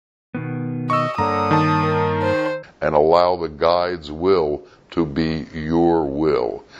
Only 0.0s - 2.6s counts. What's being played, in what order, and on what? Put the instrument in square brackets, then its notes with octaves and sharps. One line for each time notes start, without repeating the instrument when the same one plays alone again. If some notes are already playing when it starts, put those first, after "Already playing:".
[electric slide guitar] B2 D#3 B3
[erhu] D#5 [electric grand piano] C#6 E6
[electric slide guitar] G2 A#3 C#5 [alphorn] D3 [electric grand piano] A#5 [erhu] D#6
[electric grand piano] D#3 A5
[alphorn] A#4
[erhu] C5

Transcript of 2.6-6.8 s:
and allow the guide's will to be your will.